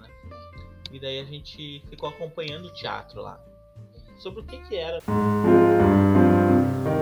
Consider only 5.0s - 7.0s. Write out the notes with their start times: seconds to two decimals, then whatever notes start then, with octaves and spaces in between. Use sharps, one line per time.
5.08 G#2
5.44 F3 G#3 C4 F4
5.80 G2
6.15 F3 C4 F4
6.50 C3
6.86 D#3